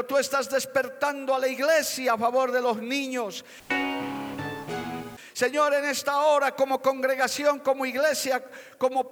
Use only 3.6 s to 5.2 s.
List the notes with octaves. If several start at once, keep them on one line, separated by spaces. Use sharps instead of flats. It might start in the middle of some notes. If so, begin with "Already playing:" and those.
C#4 D#4 F#4 B4
G#2 C#3
G#2 D3 A5
E2 A#2 G#4 F#5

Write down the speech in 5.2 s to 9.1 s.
Señor, en esta hora como congregación, como iglesia, como